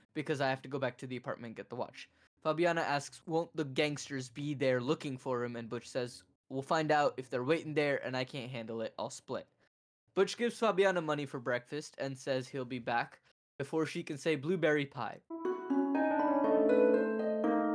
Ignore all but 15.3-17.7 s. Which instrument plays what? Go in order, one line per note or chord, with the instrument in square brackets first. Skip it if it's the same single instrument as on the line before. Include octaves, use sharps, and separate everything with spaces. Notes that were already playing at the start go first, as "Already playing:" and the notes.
Already playing: [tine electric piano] E4
[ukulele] F#4
C#4
[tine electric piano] D#4 [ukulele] G#5
[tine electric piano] D4
[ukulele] B5
[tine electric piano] C#4
[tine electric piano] A3 [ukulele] D#5
[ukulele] B4
C5
D#5
[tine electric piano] A#3 [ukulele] D#4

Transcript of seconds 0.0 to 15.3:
because I have to go back to the apartment and get the watch. Fabiana asks, "Won't the gangsters be there looking for him?" And Butch says, "We'll find out if they're waiting there, and I can't handle it. I'll split." Butch gives Fabiana money for breakfast and says he'll be back before she can say blueberry pie.